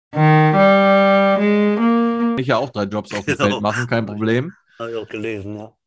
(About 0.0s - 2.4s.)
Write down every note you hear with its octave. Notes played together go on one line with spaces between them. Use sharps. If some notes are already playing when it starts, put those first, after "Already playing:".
D#3
G3
G#3
A#3